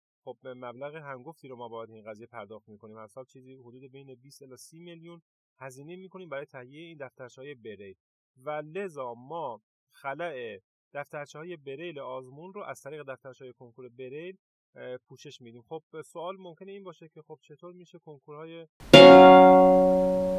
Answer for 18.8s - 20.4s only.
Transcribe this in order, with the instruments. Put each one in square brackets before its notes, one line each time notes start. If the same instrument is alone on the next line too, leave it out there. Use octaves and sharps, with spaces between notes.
[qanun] F#3 C#4 F5